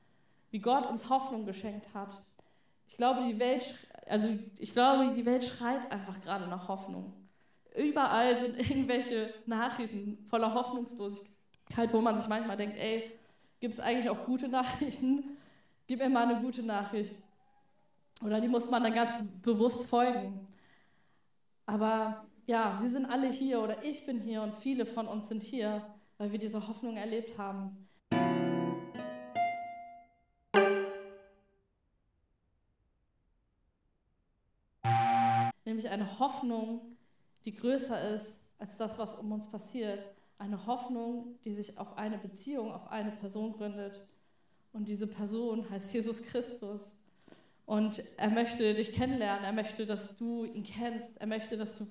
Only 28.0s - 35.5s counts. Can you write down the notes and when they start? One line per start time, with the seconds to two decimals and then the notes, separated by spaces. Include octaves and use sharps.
28.11 C#3 F3 B3 E4 F#4 B4
28.94 B3 D#5
29.35 F5
30.54 G#3 G4 D5
34.84 A#2 G5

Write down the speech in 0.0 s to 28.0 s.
wie Gott uns Hoffnung geschenkt hat. Ich glaube, die Welt, also ich glaube, die Welt schreit einfach gerade nach Hoffnung. Überall sind irgendwelche Nachrichten voller Hoffnungslosigkeit, wo man sich manchmal denkt, ey, gibt es eigentlich auch gute Nachrichten? Gib mir mal eine gute Nachricht. Oder die muss man dann ganz bewusst folgen. Aber ja, wir sind alle hier oder ich bin hier und viele von uns sind hier, weil wir diese Hoffnung erlebt haben.